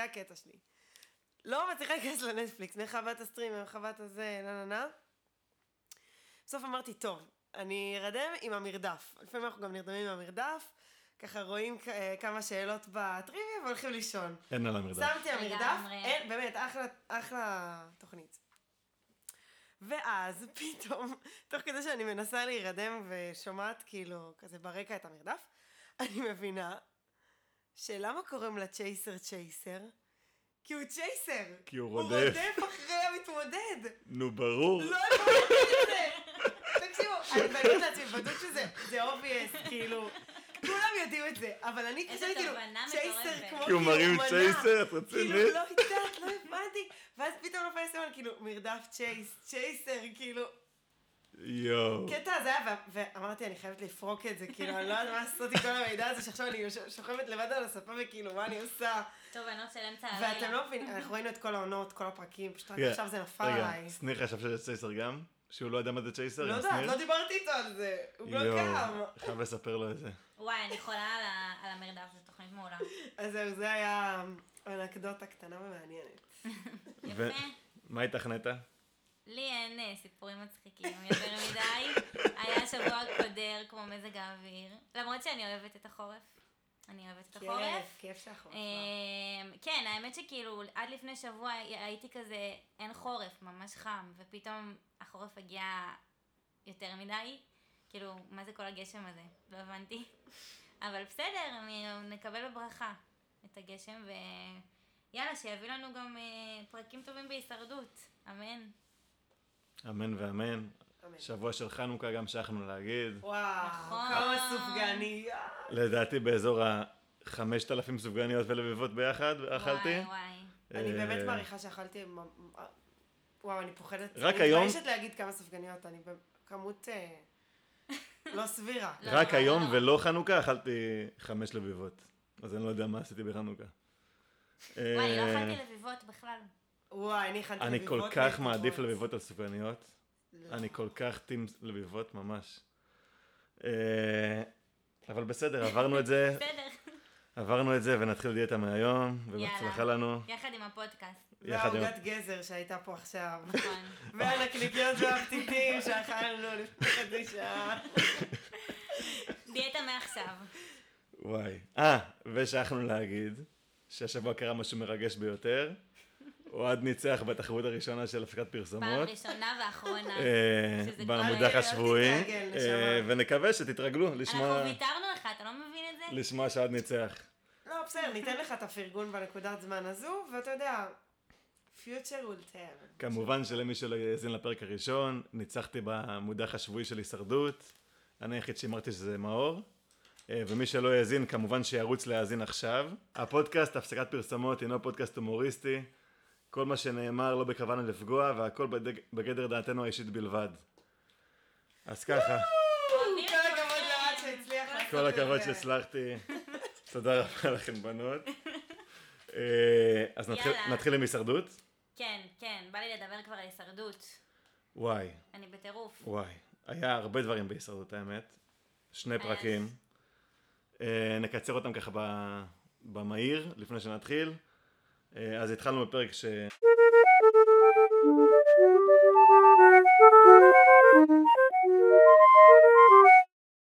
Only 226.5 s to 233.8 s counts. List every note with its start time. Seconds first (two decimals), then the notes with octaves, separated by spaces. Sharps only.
226.63 A#4
226.77 A#4
226.92 A#4
227.05 F#5
227.19 A4
227.33 A4
227.46 A4
227.60 G5
227.75 A4
227.89 A4
228.02 D4
228.16 A4
228.30 D5
228.44 D5
228.58 F#4
228.72 G4
228.87 D5
229.00 G4
229.14 A5
229.28 G4
229.42 A5
229.56 F#4
229.70 F#5
229.83 F#5
229.97 A4
230.11 A4
230.25 F#4
230.39 C5
230.52 F#5
230.66 C5
230.81 A#4
230.94 D#4
231.08 D#4
231.22 A#5
231.36 C5
231.50 F#5
231.64 F#4
231.78 A#4
231.91 D#5
232.05 C6
232.19 C6
232.34 D#5
232.47 A#4
232.62 A#4
232.75 C6
232.89 G4
233.03 F#5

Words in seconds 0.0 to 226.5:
הקטע שלי. לא מצליחה להיכנס לנטפליקס, את ה stream, את הזה, נה נה נה. בסוף אמרתי, טוב, אני ארדם עם המרדף. לפעמים אנחנו גם נרדמים עם המרדף, ככה רואים אה, כמה שאלות בטריוויה והולכים לישון. אין על המרדף. שמתי המרדף. אין, באמת, אחלה, אחלה תוכנית. ואז פתאום, תוך כדי שאני מנסה להירדם ושומעת כאילו כזה ברקע את המרדף, אני מבינה שלמה קוראים לה chaser? כי הוא chaser. כי הוא הוא רודף. רודף אחרי המתמודד. נו, ברור. לא הבנתי את זה. תקשיבו, אני באמת לעצמי, בדוק שזה, זה obvious, כאילו, כולם יודעים את זה, אבל אני חשבתי כאילו, צ'ייסר. כמו כי הוא מרים מנה. צ'ייסר, את רצינית? כאילו, לא לא הבנתי, ואז פתאום נפל לי סימן, כאילו, מרדף צ'ייס, צ'ייסר, כאילו, יואו. קטע הזה היה, ואמרתי, אני חייבת לפרוק את זה, כאילו, אני לא יודעת מה לעשות עם כל המידע הזה, שעכשיו אני שוכבת לבד על הספה, וכאילו, מה אני עושה? טוב, אני לא של אמצע הלילה. ואתם לא מבינים, אנחנו ראינו את כל העונות, כל הפרקים, פשוט רק רגע, עכשיו זה נפל רגע, עליי. סניח חשב שזה צ'ייסר גם? שהוא לא יודע מה זה צ'ייסר? לא יודעת? לא דיברתי איתו על זה, הוא לא קם. חייב לספר לו את זה. וואי, אני חולה על המרדף, זו תוכנית מעולה. אז זהו, זה היה אנקדוטה קטנה ומעניינת. יפה. מה איתך נטע? לי אין אה, סיפורים מצחיקים יותר מדי. היה שבוע קודר כמו מזג האוויר. למרות שאני אוהבת את החורף. אני אוהבת את החורף. כיף, כיף שהחורף. אמ, כן, האמת שכאילו עד לפני שבוע הייתי כזה, אין חורף, ממש חם, ופתאום החורף הגיע יותר מדי. כאילו, מה זה כל הגשם הזה? לא הבנתי. אבל בסדר, אני נקבל בברכה את הגשם, ויאללה, שיביא לנו גם אה, פרקים טובים בהישרדות. אמן. אמן ואמן. אמן. שבוע של חנוכה גם שכחנו להגיד. וואו, נכון. כמה סופגני. לדעתי באזור ה-5,000 סופגניות ולבבות ביחד אכלתי. וואי, וואי. אני באמת אה, מעריכה שאכלתי... וואו, אני פוחדת. רק אני היום- מתביישת להגיד כמה סופגניות, אני בכמות אה, לא סבירה. לא, רק לא, היום לא. ולא חנוכה אכלתי חמש לביבות. אז אני לא יודע מה עשיתי בחנוכה. וואי, לא אה, אכלתי לביבות בכלל. וואי, אני אני לביבות כל כך. מעדיף לביבות על סופגניות. לא. אני כל כך טים לביבות, ממש. אה, אבל בסדר, עברנו את זה, בסדר. עברנו את זה ונתחיל דיאטה מהיום, ובהצלחה. לנו. יחד עם הפודקאסט. יחד עם- והעוגת גזר שהייתה פה עכשיו. נכון. והנקניקיות והפתיתים שאכלנו לפני חצי שעה. דיאטה מעכשיו. וואי. אה, ושכחנו להגיד שהשבוע קרה משהו מרגש ביותר. אוהד ניצח בתחרות הראשונה של הפסקת פעם פרסומות. ראשונה ואחרונה. אה, במודח כבר- השבועי, נשמה. אה, ונקווה שתתרגלו לשמוע- אנחנו ויתרנו לך, אתה לא מבין את זה? לשמוע שאוהד ניצח. לא, בסדר, ניתן לך את הפרגון בנקודת זמן הזו, ואתה יודע, future will tell. כמובן שלמי שלא יאזין לפרק הראשון, ניצחתי במודח השבועי של הישרדות. אני היחיד שאמרתי שזה מאור. אה, ומי שלא האזין, כמובן שירוץ להאזין עכשיו. הפודקאסט, הפסקת פרסומות, הינו פודקאסט הומוריסטי. כל מה שנאמר לא בכוונה לפגוע, והכל בדג- בגדר דעתנו האישית בלבד. אז ככה, כל הכבוד שהצלחתי. תודה רבה לכם, בנות. אה, אז נתחיל- עם הישרדות? כן, כן, בא לי לדבר כבר על הישרדות. וואי. אני בטירוף. וואי, היה הרבה דברים בהישרדות האמת. שני. פרקים. אה, נקצר אותם ככה במהיר, לפני שנתחיל. אה, אז התחלנו בפרק